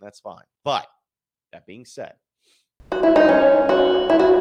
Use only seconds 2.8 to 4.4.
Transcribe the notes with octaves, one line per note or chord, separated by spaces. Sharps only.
F#4
E4
D#4
C#4
F#4
E4
F#4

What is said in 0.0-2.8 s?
That's fine. But that being said,